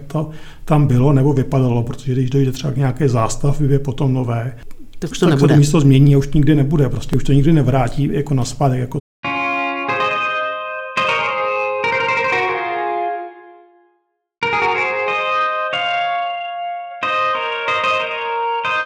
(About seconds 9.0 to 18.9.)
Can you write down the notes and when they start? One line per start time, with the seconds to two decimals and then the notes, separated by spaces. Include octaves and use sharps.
9.24 C#4 F4
9.89 G#4 C5
10.00 C5 D#5
10.11 C5 D#5
10.97 C5 D#5
11.08 A#4 C#5
11.19 G#4 C5
11.84 A#4
11.92 C5
12.00 A#4
12.08 C5
12.17 A#4
12.24 C5
12.32 F#4 A#4
12.49 F4 G#4
14.43 A#4
14.53 G#4
14.62 F#4 A#4
14.75 G#4 C5
15.08 C5 D#5
15.73 C#5 F5
17.03 C5 D#5
17.35 A#4 C#5
17.68 C5 D#5
17.83 C5 D#5
18.00 A#4 C#5
18.65 C5 D#5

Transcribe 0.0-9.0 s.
to tam bylo nebo vypadalo, protože když dojde třeba k nějaké zástavbě potom nové, tak, už to tak nebude. se to místo změní a už nikdy nebude, prostě už to nikdy nevrátí jako na zpátek, jako